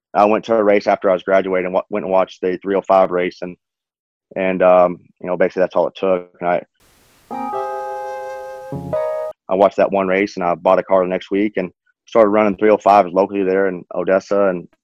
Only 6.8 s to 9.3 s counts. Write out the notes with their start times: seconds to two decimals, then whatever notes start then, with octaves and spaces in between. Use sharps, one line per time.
7.31 A#3 C4 G#4 G5 A#5
7.53 G4 C5 E5
8.72 F2 C#3
8.93 B4 C#5 D#5 A#5